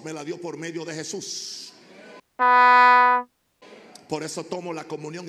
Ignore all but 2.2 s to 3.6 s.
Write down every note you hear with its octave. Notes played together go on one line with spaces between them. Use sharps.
B3